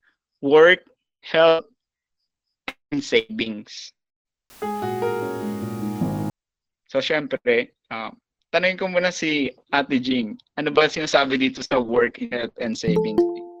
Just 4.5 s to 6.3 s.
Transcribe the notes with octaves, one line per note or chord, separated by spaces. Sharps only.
G#3 G#4
A#2 F#4
G#4 A#4
C#4
G#3
A#2
G#2
G#1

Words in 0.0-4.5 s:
work, health, and savings.